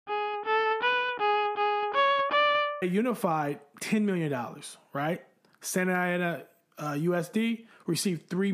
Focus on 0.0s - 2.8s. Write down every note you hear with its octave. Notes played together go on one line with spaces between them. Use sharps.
G#4
A4
B4
G#4
G#4
C#5
D5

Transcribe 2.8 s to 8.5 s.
Unified, $10 million, right? Santa Ana uh, USD received $3